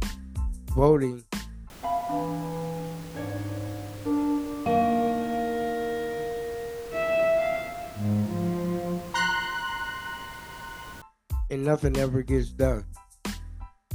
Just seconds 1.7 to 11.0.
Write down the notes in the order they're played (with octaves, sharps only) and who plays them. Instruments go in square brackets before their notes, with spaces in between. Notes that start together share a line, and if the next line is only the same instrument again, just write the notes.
[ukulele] E5 F5 B5
[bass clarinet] E3 [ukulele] D4
[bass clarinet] G#2 [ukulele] D4 C#5 D5
[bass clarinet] D4 [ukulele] A#4
[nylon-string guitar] D#3 A#3 D4 [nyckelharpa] A#4 [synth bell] F5
[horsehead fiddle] E5
F5
[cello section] G#2
F3
[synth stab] A#5 C6 F#6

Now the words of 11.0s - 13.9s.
and nothing ever gets done?